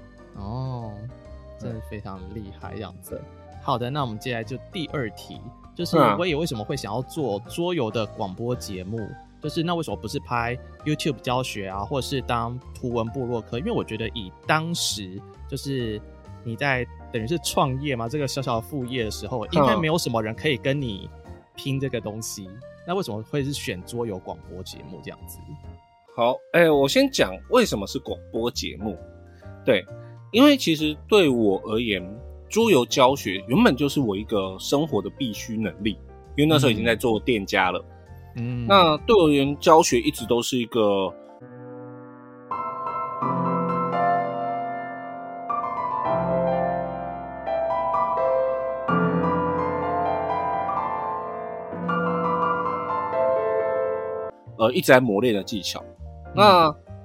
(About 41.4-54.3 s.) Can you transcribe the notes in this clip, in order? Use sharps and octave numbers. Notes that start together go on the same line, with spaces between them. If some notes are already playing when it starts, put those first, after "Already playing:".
Already playing: B2 B3 D4
C6 E6
C6 E6
C3 F3 B3 B5 D6
C6 E6
C6 E6
D5 F5
D6
C6
B5
A5
C2 C3 F3 E5 G5
C5 E5
G5
D5 F5
E5 G5
G5 B5
B5 D6
C5 E5
F2 C3 E3 B3 D4 D6 F6
B5 D6
A5 C6
F5 A5
E5 G5
G5 B5
G5 B5
D6
A5 C6
G2 F3 B3
D6 F6
C6 E6
B5 D6
D6 F6
C6 E6
A5 C6
C5 E5
A4 C5
A4 C5